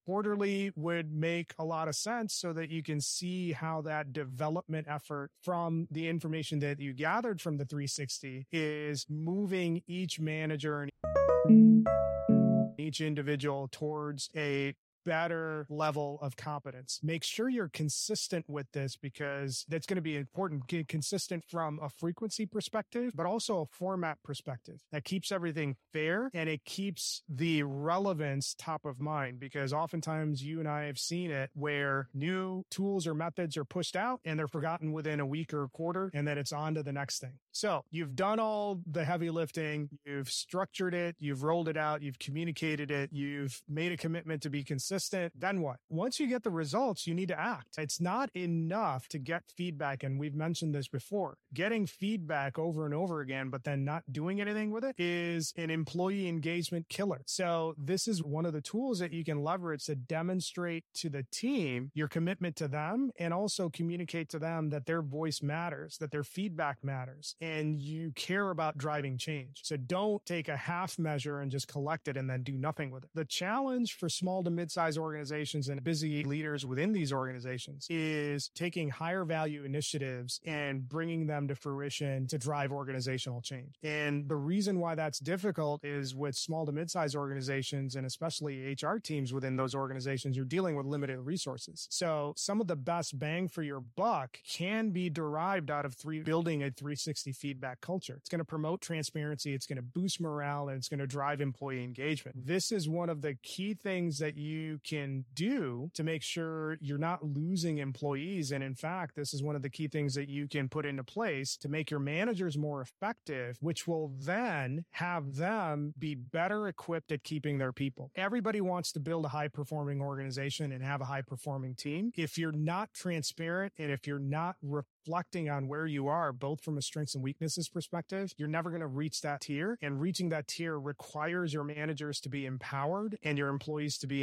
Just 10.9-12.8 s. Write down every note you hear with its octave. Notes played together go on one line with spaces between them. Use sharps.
D#2 D#5
C#5
B4 D#5
D#3 A3
C#2 C#5 E5
C#3 F#3 A3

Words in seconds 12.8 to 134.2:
each individual towards a better level of competence. Make sure you're consistent with this because that's going to be important. Get consistent from a frequency perspective, but also a format perspective that keeps everything fair and it keeps the relevance top of mind because oftentimes you and I have seen it where new tools or methods are pushed out and they're forgotten within a week or a quarter and then it's on to the next thing. So you've done all the heavy lifting, you've structured it, you've rolled it out, you've communicated it, you've made a commitment to be consistent. Then what? Once you get the results, you need to act. It's not enough to get feedback. And we've mentioned this before. Getting feedback over and over again, but then not doing anything with it is an employee engagement killer. So this is one of the tools that you can leverage to demonstrate to the team your commitment to them and also communicate to them that their voice matters, that their feedback matters and you care about driving change. So don't take a half measure and just collect it and then do nothing with it. The challenge for small to mid-sized organizations and busy leaders within these organizations is taking higher value initiatives and bringing them to fruition to drive organizational change. And the reason why that's difficult is with small to mid-sized organizations and especially HR teams within those organizations, you're dealing with limited resources. So some of the best bang for your buck can be derived out of three building a 360 feedback culture. It's going to promote transparency. It's going to boost morale and it's going to drive employee engagement. This is one of the key things that you can do to make sure you're not losing employees. And in fact, this is one of the key things that you can put into place to make your managers more effective, which will then have them be better equipped at keeping their people. Everybody wants to build a high performing organization and have a high performing team. If you're not transparent and if you're not reflecting on where you are, both from a strengths and weaknesses perspective, you're never going to reach that tier. And reaching that tier requires your managers to be empowered and your employees to be